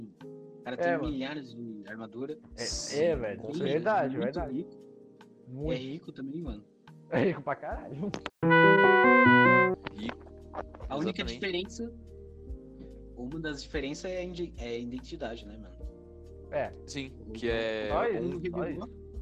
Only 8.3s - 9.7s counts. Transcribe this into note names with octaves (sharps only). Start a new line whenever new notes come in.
E3
B4
G3
B4
F#4
B3 C5
B2 B4
F#3 C5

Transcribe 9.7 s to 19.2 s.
Rico. A única Exatamente. diferença, uma das diferenças é a é identidade, né, mano? É, Sim, que é. Só Um revelou,